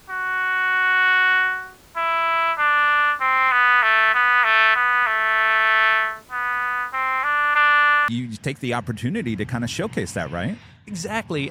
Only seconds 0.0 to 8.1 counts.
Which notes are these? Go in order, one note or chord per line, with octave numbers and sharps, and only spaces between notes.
F#4
E4
D4
C4
B3
A3
B3
A3
B3
A3
B3
C4
D4
D4